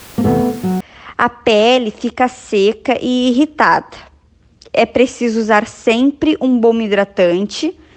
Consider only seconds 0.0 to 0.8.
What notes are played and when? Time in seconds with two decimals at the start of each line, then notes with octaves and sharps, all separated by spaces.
0.18 A#3
0.24 E2 C3 E3 A3 B3
0.63 F#3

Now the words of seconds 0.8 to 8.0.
a pele fica seca e irritada. É preciso usar sempre um bom hidratante